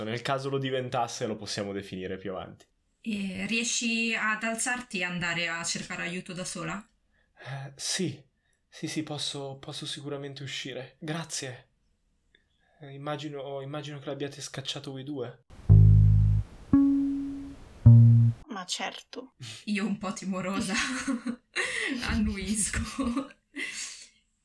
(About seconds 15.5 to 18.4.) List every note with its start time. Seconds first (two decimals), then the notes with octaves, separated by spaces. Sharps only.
15.70 G#1
16.73 C#4
17.86 A#2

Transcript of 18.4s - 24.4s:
Ma certo. Io un po' timorosa annuisco.